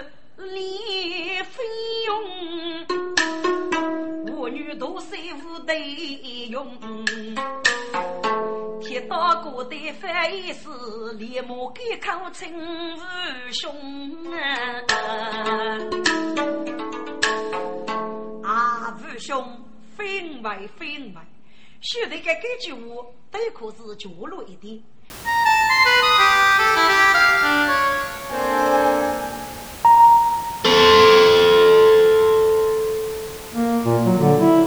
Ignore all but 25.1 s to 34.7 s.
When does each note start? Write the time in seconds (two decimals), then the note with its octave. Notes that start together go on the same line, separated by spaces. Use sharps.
25.26 A#5
25.45 A5
25.70 C6
25.86 B4
26.02 D#6
26.19 G4
26.59 A4
26.76 E4
26.89 G4
27.14 F5
27.43 D4
27.68 C#5
28.31 A#3 C4 D4 A4 C5 G#5
29.85 A#5
30.65 A4 C5
33.54 A#3
33.84 A#2
34.05 F#3
34.20 D3
34.40 E4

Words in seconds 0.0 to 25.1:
李飞勇，我女都是无得用。铁刀过的翻译是连马给口称无兄啊，无兄分外分外，晓得个这句话都可是角落一点。